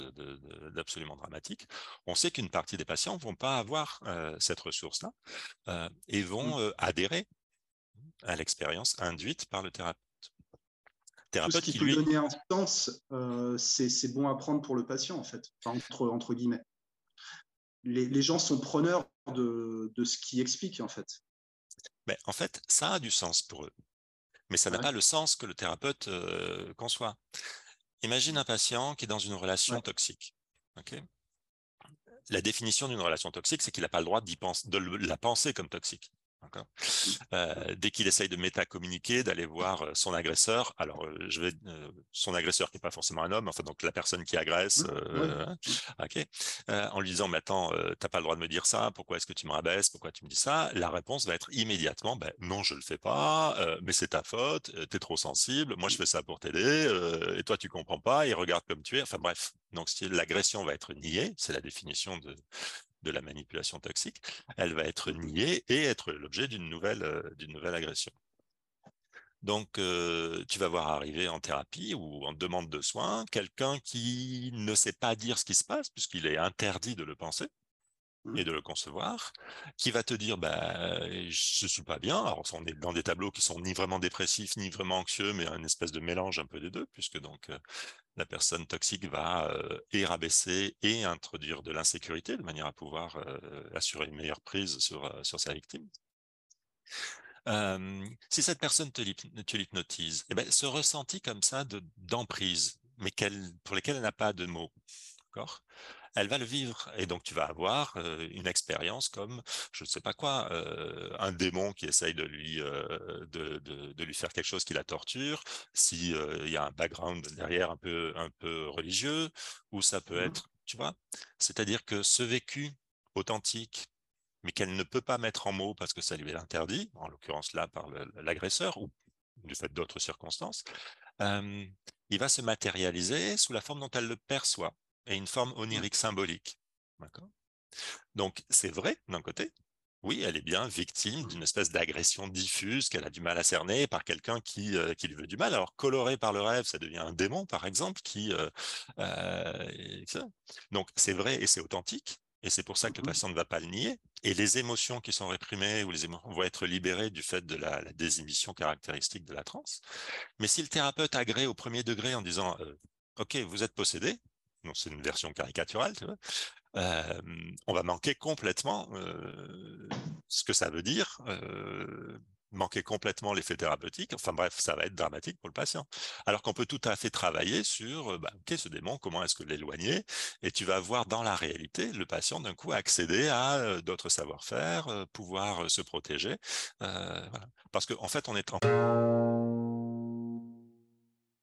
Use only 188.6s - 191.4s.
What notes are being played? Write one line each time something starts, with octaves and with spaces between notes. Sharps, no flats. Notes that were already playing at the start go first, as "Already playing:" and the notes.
A#2 G#4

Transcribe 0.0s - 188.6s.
d'absolument dramatique. On sait qu'une partie des patients vont pas avoir cette ressource-là et vont mmh. adhérer à l'expérience induite par le thérapeute. Thérapeute Tout ce qui, peut donner un sens, c'est bon à prendre pour le patient, en fait, entre, entre guillemets. Les, gens sont preneurs de, ce qui explique, en fait. Mais en fait, ça a du sens pour eux. Mais ça n'a pas le sens que le thérapeute euh, conçoit. Imagine un patient qui est dans une relation toxique. la définition d'une relation toxique, c'est qu'il n'a pas le droit penser, de la penser comme toxique. Euh, dès qu'il essaye de métacommuniquer, d'aller voir euh, son agresseur, alors euh, je vais son agresseur qui n'est pas forcément un homme, enfin donc la personne qui agresse, hein, ok, en lui disant mais attends, t'as pas le droit de me dire ça, pourquoi est-ce que tu me rabaisses, pourquoi tu me dis ça La réponse va être immédiatement ben, non je le fais pas, mais c'est ta faute, t'es trop sensible, moi je fais ça pour t'aider, et toi tu comprends pas, il regarde comme tu es, enfin bref, donc l'agression va être niée, c'est la définition de de la manipulation toxique, elle va être niée et être l'objet d'une nouvelle, euh, d'une nouvelle agression. Donc, euh, tu vas voir arriver en thérapie ou en demande de soins quelqu'un qui ne sait pas dire ce qui se passe puisqu'il est interdit de le penser et de le concevoir, qui va te dire bah je suis pas bien. Alors on est dans des tableaux qui sont ni vraiment dépressifs ni vraiment anxieux, mais un espèce de mélange un peu des deux, puisque donc euh, la personne toxique va euh, et rabaisser et introduire de l'insécurité de manière à pouvoir euh, assurer une meilleure prise sur sur sa victime. si cette personne te, l'hypnotise, eh ben, ce ressenti comme ça de d'emprise, mais pour lesquels elle n'a pas de mots, elle va le vivre. Et donc, tu vas avoir euh, une expérience comme, je ne sais pas quoi, euh, un démon qui essaye de lui, euh, de, de, lui faire quelque chose qui la torture, s'il il y a un background derrière un peu, un peu religieux, ou ça peut mmh être, tu vois. C'est-à-dire que ce vécu authentique, mais qu'elle ne peut pas mettre en mots parce que ça lui est interdit, en l'occurrence là par l'agresseur, ou du fait d'autres circonstances, il va se matérialiser sous la forme dont elle le perçoit et une forme onirique symbolique. Donc, c'est vrai, d'un côté, oui, elle est bien victime d'une espèce d'agression diffuse qu'elle a du mal à cerner par quelqu'un qui, euh, qui lui veut du mal. Alors, coloré par le rêve, ça devient un démon, par exemple, qui... Euh, euh, donc, c'est vrai et c'est authentique, et c'est pour ça que le mm-hmm. patient ne va pas le nier. Et les émotions qui sont réprimées ou les émotions vont être libérées du fait de la, la désinhibition caractéristique de la transe. Mais si le thérapeute agrée au premier degré en disant OK, vous êtes possédé, c'est une version caricaturale, euh, on va manquer complètement euh, ce que ça veut dire, euh, manquer complètement l'effet thérapeutique. Enfin bref, ça va être dramatique pour le patient. Alors qu'on peut tout à fait travailler sur, bah, ce démon, comment est-ce que l'éloigner? Et tu vas voir dans la réalité le patient d'un coup accéder à d'autres savoir-faire, pouvoir se protéger. Parce qu'en en fait, on est en